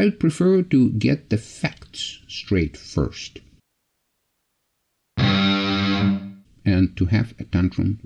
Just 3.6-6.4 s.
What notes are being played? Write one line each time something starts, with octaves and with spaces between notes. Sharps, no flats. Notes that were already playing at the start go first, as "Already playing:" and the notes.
C2 G2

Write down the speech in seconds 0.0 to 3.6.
would prefer to get the facts straight first